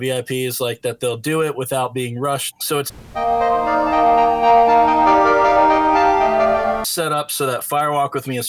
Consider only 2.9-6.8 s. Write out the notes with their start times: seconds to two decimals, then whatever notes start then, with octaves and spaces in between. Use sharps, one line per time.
3.15 A#3 D#5 G5
3.40 C5 D#5
3.54 D#4
3.66 D5 F5
3.86 A5
3.92 A#3 D#5 G5
4.17 G5 A#5
4.30 A#3
4.42 G5 A#5
4.67 D#4 F5 A5
4.87 D#5 G5
5.06 G4 D5 F5
5.25 A#4 D5
5.44 D#4 D5 F5
5.69 D#5 G5
5.82 G4
5.94 F5 A5
6.20 A3 D#5 G5
6.39 D5 F5
6.54 G5
6.57 A3 D5 F5